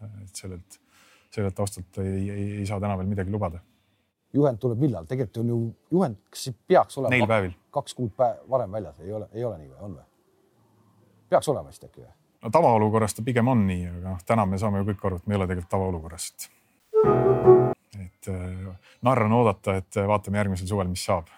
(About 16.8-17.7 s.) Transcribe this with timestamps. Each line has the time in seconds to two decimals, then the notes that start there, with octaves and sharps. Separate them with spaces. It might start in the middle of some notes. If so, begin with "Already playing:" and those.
16.94 A4
17.03 C2 B2 G#3 G#4
17.23 G4
17.44 C2 B2 G#3 F#4